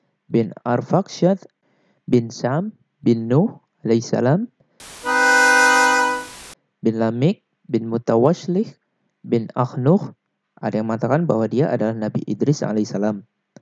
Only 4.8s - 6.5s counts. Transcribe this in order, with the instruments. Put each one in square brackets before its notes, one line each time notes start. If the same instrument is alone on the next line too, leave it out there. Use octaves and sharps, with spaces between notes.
[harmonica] C4 D#4 B4